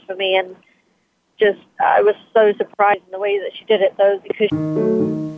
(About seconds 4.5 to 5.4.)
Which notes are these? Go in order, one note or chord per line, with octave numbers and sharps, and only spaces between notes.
D#3
F#3 A3
D#3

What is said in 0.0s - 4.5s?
for me. And just, I was so surprised in the way that she did it, though, because